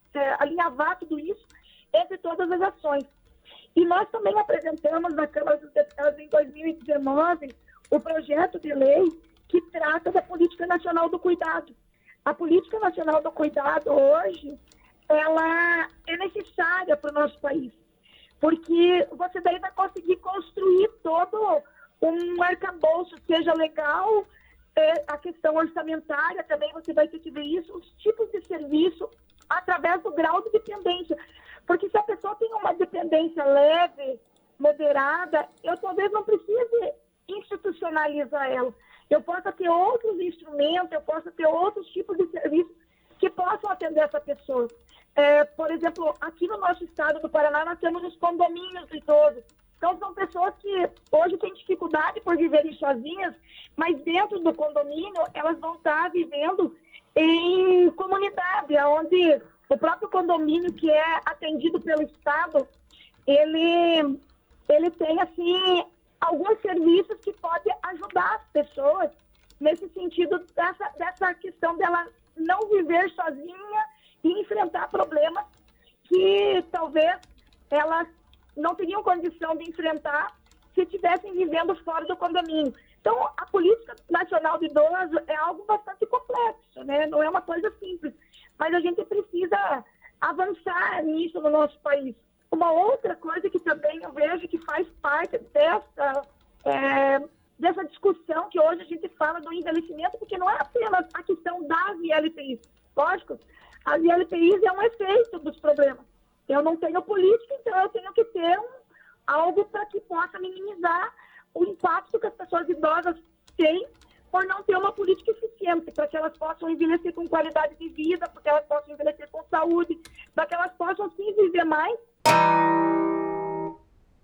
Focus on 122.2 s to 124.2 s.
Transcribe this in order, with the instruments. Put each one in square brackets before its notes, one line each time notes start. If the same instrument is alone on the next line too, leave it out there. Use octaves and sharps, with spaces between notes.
[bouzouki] E3 G3 D#4